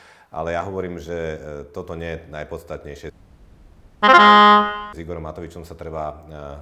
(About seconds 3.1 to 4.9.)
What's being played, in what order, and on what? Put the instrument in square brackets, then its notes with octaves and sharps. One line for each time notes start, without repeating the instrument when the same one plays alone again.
[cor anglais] G#3
C4
F4
G#3